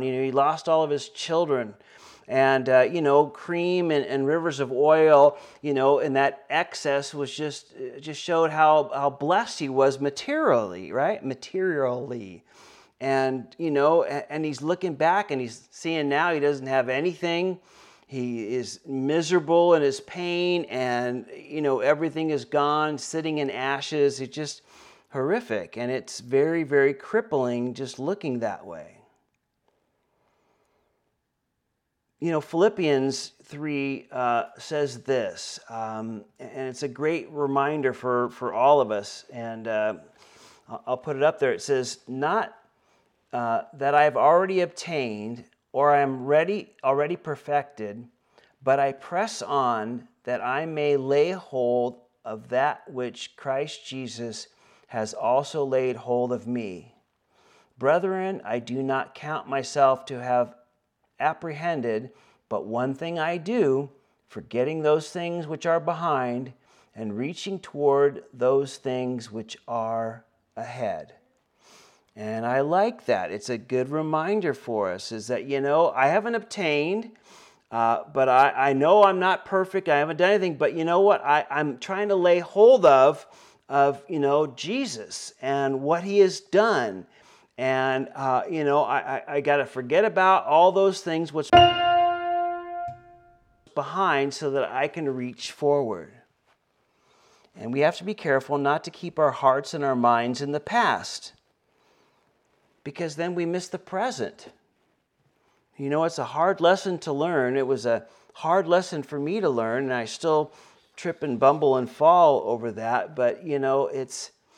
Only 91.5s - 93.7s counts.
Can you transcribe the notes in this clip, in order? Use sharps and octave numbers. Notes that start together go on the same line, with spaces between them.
F4 F7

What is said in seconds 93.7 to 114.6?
behind, so that I can reach forward. And we have to be careful not to keep our hearts and our minds in the past because then we miss the present. You know, it's a hard lesson to learn. It was a hard lesson for me to learn, and I still trip and bumble and fall over that, but you know, it's